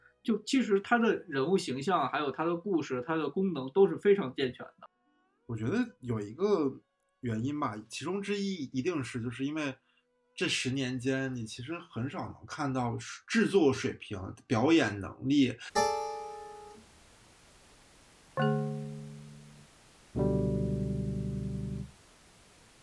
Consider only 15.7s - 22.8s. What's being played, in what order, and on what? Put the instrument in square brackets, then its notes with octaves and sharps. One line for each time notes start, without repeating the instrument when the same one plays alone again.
[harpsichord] G#4 A4 D5 D6
[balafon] D3 A3 G#4
[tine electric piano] C#2 B2 D3 F#3 G3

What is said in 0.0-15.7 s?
就其实他的人物形象，还有他的故事、他的功能都是非常健全的。我觉得有一个原因吧，其中之一一定是就是因为这十年间，你其实很少能看到制作水平、表演能力，